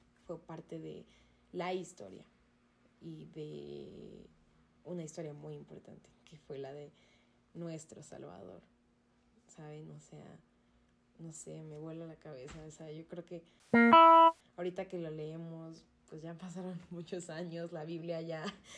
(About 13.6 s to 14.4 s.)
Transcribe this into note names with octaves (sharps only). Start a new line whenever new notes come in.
A#3
E4